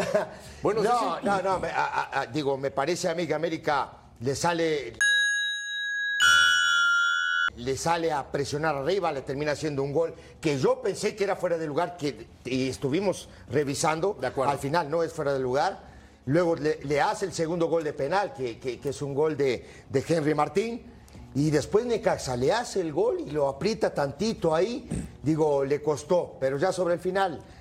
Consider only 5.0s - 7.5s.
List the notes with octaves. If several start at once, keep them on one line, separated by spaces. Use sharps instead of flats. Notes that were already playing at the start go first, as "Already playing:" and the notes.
G#6
F6 F#6 F#7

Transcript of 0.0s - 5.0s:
Bueno, sí, no, sí. no, no, me- a- a- a- digo, me parece a mí que América le sale,